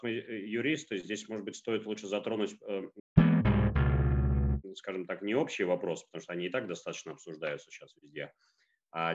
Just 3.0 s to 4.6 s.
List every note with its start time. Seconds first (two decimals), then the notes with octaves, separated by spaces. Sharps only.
3.17 E3 G#3 A#3 B3
3.45 C2 G#2 B2 G3
3.75 C#2 B2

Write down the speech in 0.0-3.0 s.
мы юристы, здесь, может быть, стоит лучше затронуть, э,